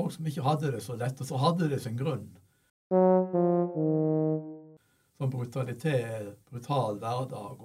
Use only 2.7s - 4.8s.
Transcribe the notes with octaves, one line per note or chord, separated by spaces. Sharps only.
F#3
F3
D#3